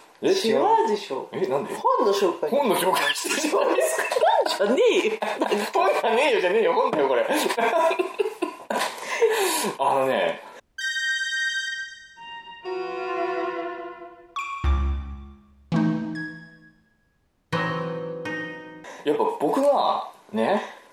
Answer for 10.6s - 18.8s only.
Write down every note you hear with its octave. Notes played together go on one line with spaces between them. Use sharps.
G6 A#6
A#5
F4 F#4 B4
C#6 D7
C#2 D6
E3 A3 D#4
G#6
E3 F#3 C4 D#4 D#5
D#4